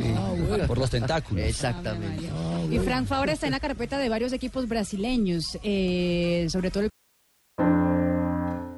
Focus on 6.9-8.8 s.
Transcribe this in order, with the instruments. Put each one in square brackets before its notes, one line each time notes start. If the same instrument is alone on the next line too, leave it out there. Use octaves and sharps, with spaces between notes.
[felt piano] F2 C4 D4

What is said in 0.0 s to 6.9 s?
Ah, bueno. Por los tentáculos. Exactamente. Y Frank Fabra está en la carpeta de varios equipos brasileños, eh, sobre todo el